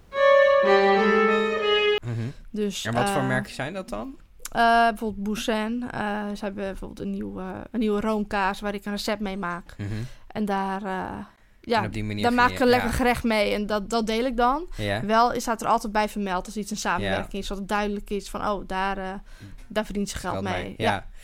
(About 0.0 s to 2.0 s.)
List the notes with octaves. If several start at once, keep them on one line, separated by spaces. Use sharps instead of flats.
C#5 D5
G3 G4
G#3 A4
D#5
G#4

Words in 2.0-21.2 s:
Mhm. Dus, En wat voor eh, merken zijn dat dan? eh, bijvoorbeeld Boussin. eh ze hebben bijvoorbeeld een nieuwe, een nieuwe roomkaas waar ik een recept mee maak. Mhm. En daar, eh, En ja, op die manier daar vind maak ik een lekker ja. gerecht mee. En dat, dat deel ik dan. Ja. Wel is staat er altijd bij vermeld als iets een samenwerking is. Het duidelijk is van, oh, daar, eh, daar verdient ze geld, Geld mee. Ja.